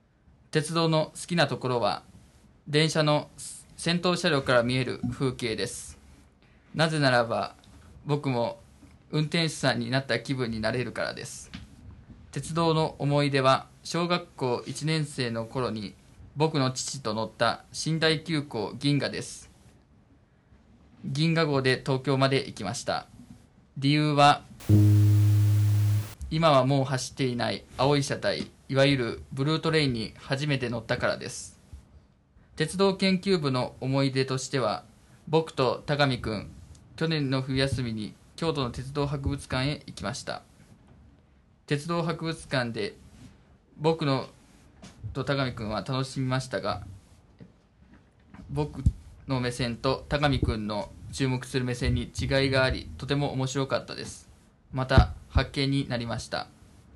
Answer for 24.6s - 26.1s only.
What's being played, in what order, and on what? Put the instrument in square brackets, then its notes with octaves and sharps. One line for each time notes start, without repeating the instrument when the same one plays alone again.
[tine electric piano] G#2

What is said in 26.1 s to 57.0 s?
今はもう走っていない青い車体、いわゆるブルートレインに初めて乗ったからです。鉄道研究部の思い出としては、僕と高見くん、去年の冬休みに京都の鉄道博物館へ行きました。鉄道博物館で僕のと高見くんは楽しみましたが、僕の目線と高見くんの注目する目線に違いがあり、とても面白かったです。また、発見になりました。